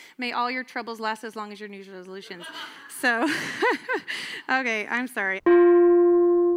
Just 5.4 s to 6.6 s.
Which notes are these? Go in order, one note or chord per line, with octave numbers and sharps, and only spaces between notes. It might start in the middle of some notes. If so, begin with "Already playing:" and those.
F4